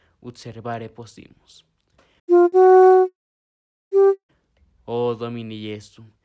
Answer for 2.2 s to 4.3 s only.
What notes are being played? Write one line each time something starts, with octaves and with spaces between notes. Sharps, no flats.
F4
F#4
G4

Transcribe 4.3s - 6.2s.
O Domini Jesu,